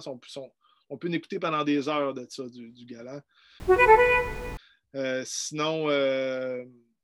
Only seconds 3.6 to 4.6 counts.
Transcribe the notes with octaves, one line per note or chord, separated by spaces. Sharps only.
F#4
B4
A4
B4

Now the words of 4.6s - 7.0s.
Euh, sinon, euh,